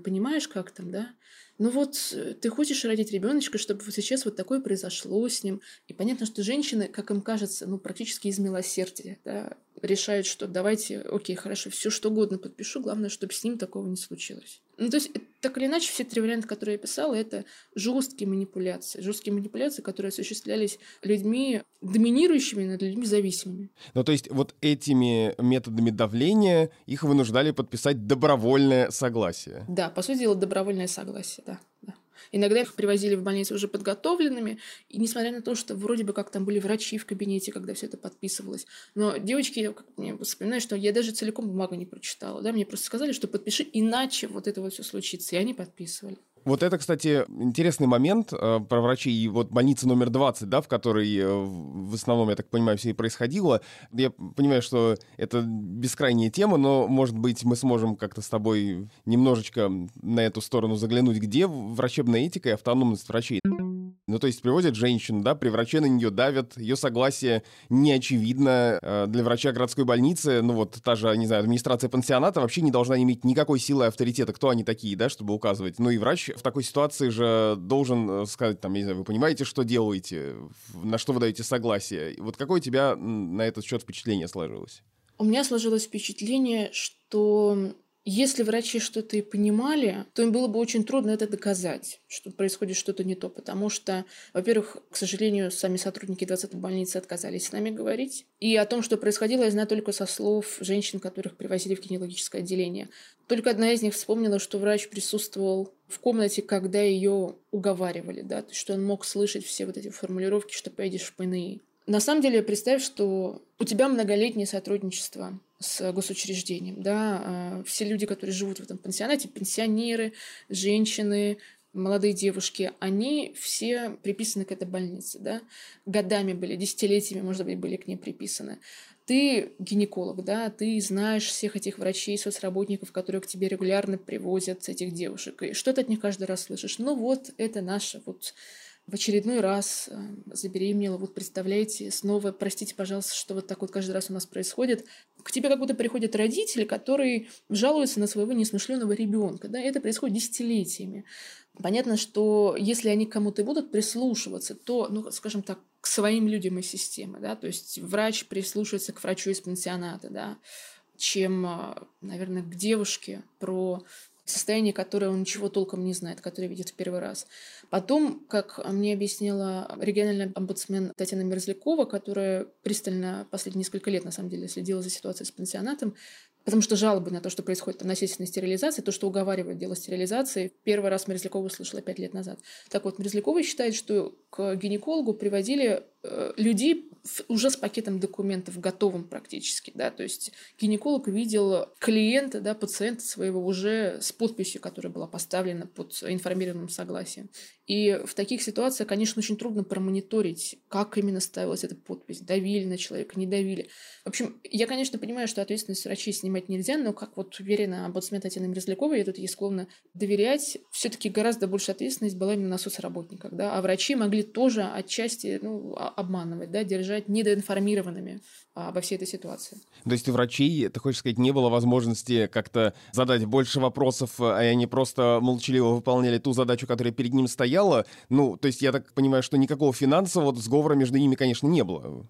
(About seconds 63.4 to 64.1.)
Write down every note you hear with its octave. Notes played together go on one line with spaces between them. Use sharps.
G3
F4
F#3